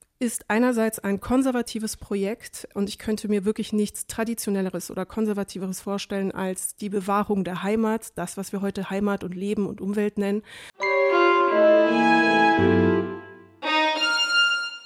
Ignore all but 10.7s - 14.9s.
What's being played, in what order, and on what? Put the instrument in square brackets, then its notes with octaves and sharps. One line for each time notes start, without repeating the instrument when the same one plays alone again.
[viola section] G4 C#5 [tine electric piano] D5 B5 C7
[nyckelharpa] F4
[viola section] A3 A4 [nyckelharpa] E4 [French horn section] D#5
[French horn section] E3 A#3 [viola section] G#5
[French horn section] C3 E3 A3
[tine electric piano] G2 F#3 B3 [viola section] F4 G4 [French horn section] A4
[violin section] D#4
F6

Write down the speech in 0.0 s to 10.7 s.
ist einerseits ein konservatives Projekt und ich könnte mir wirklich nichts traditionelleres oder konservativeres vorstellen als die Bewahrung der Heimat, das, was wir heute Heimat und Leben und Umwelt nennen,